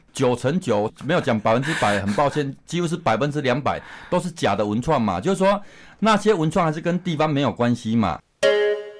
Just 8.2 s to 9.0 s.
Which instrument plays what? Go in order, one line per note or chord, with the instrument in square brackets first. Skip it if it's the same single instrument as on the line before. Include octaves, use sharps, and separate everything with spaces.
[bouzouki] G#3 C#4